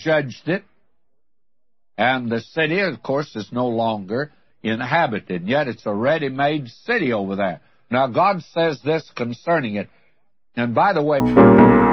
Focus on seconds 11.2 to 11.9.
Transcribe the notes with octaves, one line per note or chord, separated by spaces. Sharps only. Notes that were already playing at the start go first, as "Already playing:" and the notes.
Already playing: B1
A#2 G3 A#3 C#4
B1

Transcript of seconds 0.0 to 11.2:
judged it, and the city, of course, is no longer inhabited, yet it's a ready made city over there. Now, God says this concerning it. And by the way,